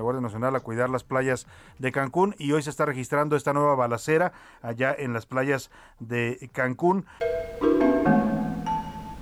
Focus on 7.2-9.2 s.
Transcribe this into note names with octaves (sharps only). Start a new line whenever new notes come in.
A#4 B4 E5
D4 E4 F#4 G4 A#4 B4
B3 C#4 D#4 B4 E5 F5
D#3 E3 G#3 A3 B3 C4
A5